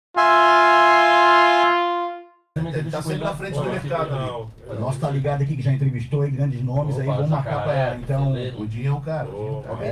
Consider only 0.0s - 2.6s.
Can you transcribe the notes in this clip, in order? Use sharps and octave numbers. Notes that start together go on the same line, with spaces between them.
F4 E5 G#5 C6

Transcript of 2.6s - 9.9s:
Ele tá sempre na frente do mercado ali. Nosso tá ligado aqui que já entrevistou aí grandes nomes aí, vamos marcar Jacaré, pra então. O Dinho é um cara.